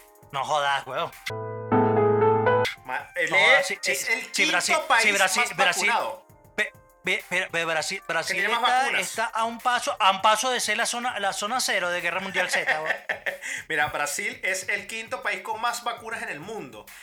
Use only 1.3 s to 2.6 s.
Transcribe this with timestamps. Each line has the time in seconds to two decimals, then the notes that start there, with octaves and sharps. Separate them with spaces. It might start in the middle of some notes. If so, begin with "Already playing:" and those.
Already playing: A2 A3 B4
1.71 A2 G#3 B3 A4
1.96 G#4
2.21 A4
2.46 B4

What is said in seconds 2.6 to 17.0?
Ma- él No, es, es el quinto Brasil- país sí, Brasil- más Brasil- está, a un paso, a un paso de ser la zona, la zona cero de Guerra Mundial Z. weón. Mira, Brasil es el quinto país con más vacunas en el mundo.